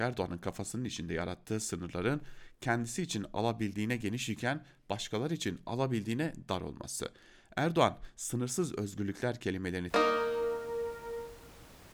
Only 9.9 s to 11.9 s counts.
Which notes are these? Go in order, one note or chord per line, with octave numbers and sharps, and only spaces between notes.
A#3 D#4 A#4